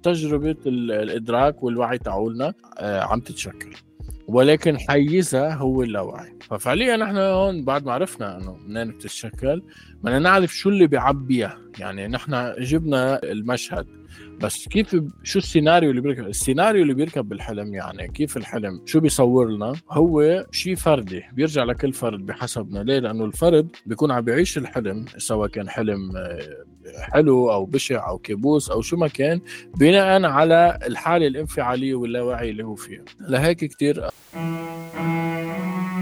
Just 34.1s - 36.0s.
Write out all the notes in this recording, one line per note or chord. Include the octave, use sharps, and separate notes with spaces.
E3
E3
F#3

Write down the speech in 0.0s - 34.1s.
تجربة الإدراك والوعي تاعولنا آه، عم تتشكل. ولكن حيزها هو اللاوعي. ففعليا نحن هون بعد ما عرفنا إنه منين بتتشكل بدنا نعرف شو اللي بيعبيها. يعني نحن جبنا المشهد. بس كيف شو السيناريو اللي بيركب السيناريو اللي بيركب بالحلم يعني؟ كيف الحلم؟ شو بيصور لنا؟ هو شيء فردي بيرجع لكل فرد بحسبنا. ليه؟ لأنه الفرد بيكون عم بيعيش الحلم سواء كان حلم آه، حلو أو بشع أو كابوس أو شو ما كان بناء على الحالة الانفعالية واللاواعي اللي هو فيها. لهيك كثير